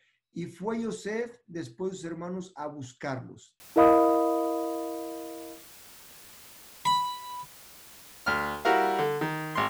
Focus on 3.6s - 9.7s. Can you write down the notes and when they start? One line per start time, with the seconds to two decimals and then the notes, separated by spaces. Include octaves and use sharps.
3.76 E4 A#4 D#5 F5 B5 D#6
6.85 B5
8.26 D2 F6
8.65 G3 E4 F#4 A#4 F5
8.99 D3
9.21 D#3
9.55 G#1 C6